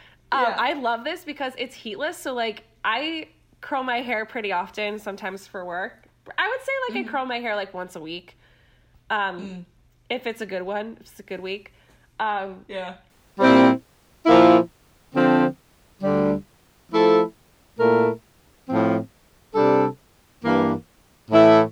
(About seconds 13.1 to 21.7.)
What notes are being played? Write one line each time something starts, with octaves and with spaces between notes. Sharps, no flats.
A#2 G3 C4 E4
A#2 F3 A#3 E4
D3 F3 C4
D2 D3 G3
F3 A3 E4 A4
A#2 A3 E4 A#4
A2 F3 C4
C3 G3 D4 A4
G2 E3 A#3
A2 E3 A3 E4 A4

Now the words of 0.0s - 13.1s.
Um, Yeah. I love this because it's heatless. So, like, I curl my hair pretty often, sometimes for work. I would say, like, I curl my hair like once a week. Um, If it's a good one, if it's a good week. Um, Yeah.